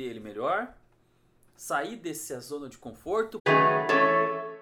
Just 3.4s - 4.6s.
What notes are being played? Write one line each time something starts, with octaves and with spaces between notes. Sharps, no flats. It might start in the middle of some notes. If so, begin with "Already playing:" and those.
D#3 F#3 A3 C#4 G#4 B4
E3 A3 C#4 A4 C#5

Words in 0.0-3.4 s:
ele melhor, sair dessa zona de conforto,